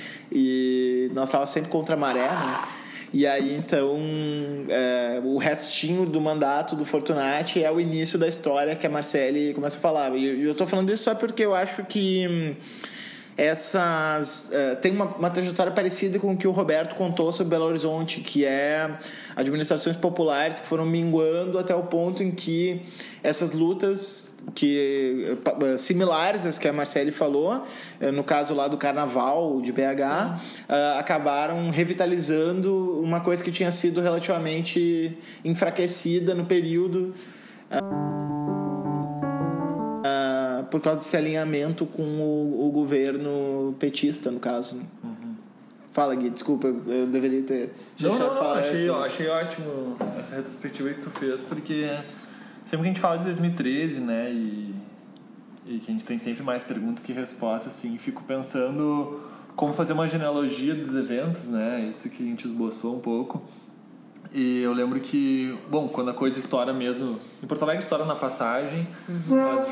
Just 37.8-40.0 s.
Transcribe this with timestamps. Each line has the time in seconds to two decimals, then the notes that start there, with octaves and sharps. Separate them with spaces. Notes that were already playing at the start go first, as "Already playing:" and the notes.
Already playing: G3
37.91 D3
38.10 D3
38.29 D3
38.48 G3
38.66 C#4
38.85 D3
39.03 D3
39.22 C#4
39.41 E3
39.60 D4
39.79 A3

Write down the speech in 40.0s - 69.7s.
por causa desse alinhamento com o, o governo petista, no caso. Uhum. Fala, Gui, desculpa, eu deveria ter deixado não, não, falar achei, antes. Mas... achei ótimo essa retrospectiva que tu fez, porque sempre que a gente fala de 2013, né, e, e que a gente tem sempre mais perguntas que respostas, assim, fico pensando como fazer uma genealogia dos eventos, né, isso que a gente esboçou um pouco. E eu lembro que, bom, quando a coisa estoura mesmo, em Porto Alegre estoura na passagem, uhum.